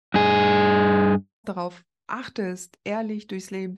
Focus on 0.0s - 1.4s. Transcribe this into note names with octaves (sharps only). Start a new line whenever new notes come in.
G2 G#4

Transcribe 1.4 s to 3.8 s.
darauf achtest, ehrlich durchs Leben